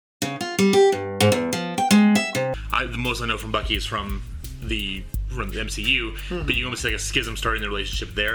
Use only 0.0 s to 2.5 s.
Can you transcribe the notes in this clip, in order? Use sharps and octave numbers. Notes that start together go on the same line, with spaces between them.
C#3
F4
G3
G4
G2
G#2
E2
F3
G5
G#3
E5
C3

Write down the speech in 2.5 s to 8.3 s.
I the most I know from Bucky is from the from the MCU, but you almost see like a schism starting the relationship there.